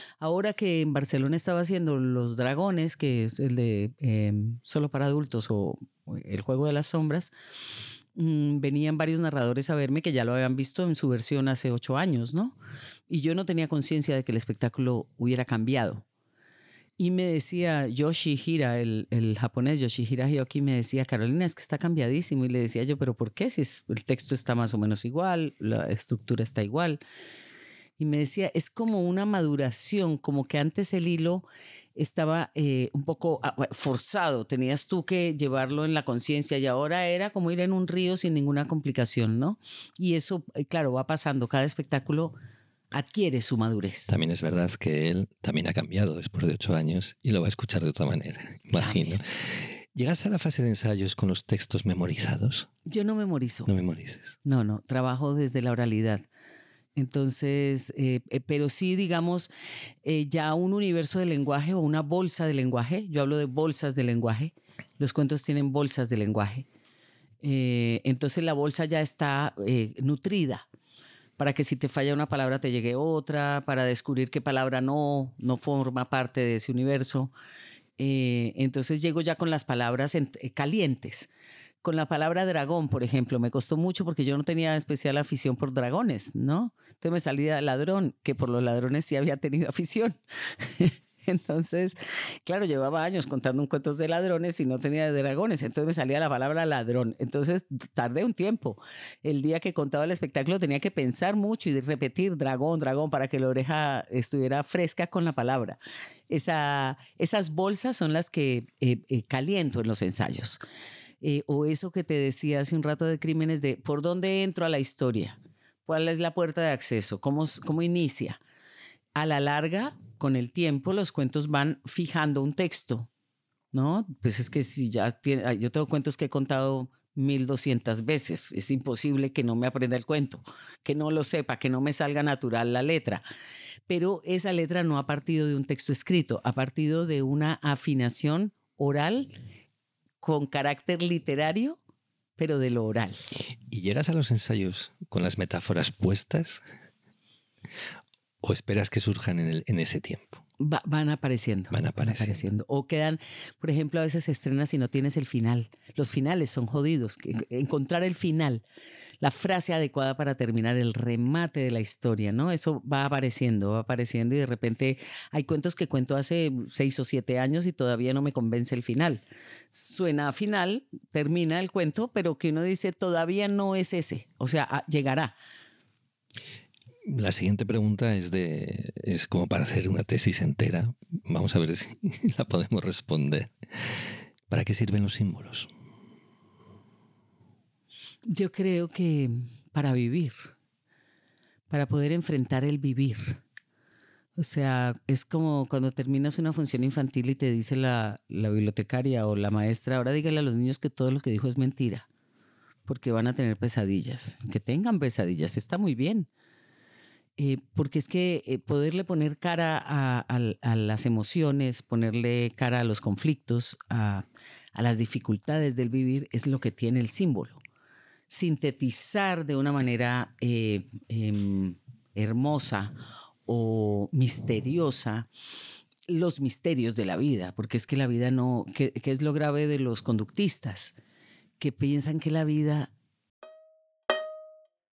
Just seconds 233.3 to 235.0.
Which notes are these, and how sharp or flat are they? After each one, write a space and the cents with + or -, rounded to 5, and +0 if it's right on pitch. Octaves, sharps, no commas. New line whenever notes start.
D#5 +30
D#5 +10